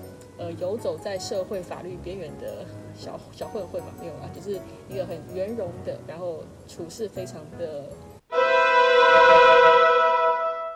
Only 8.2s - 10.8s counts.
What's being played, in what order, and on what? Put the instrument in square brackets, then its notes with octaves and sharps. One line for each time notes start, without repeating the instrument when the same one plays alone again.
[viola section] B4 [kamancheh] C5 [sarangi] E5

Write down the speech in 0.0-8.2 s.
呃，游走在社会法律边缘的小小混混嘛，没有啊，就是一个很圆融的，然后处事非常的